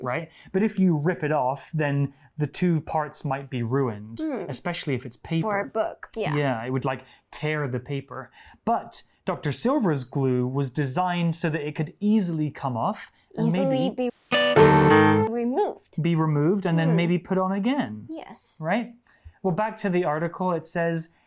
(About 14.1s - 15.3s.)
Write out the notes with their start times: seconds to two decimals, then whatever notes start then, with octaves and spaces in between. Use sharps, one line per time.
14.32 B3 D5
14.56 D#2 D3 F#3 A4
14.90 G#2 D#3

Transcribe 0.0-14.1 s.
right? But if you rip it off, then the two parts might be ruined, mm. especially if it's paper. For a book, yeah. Yeah, it would like tear the paper. But Dr. Silver's glue was designed so that it could easily come off and Easily maybe be